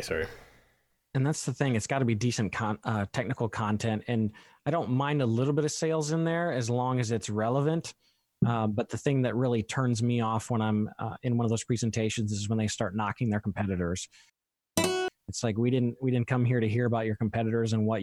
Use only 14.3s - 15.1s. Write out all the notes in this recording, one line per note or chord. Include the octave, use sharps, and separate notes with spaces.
E4
F#4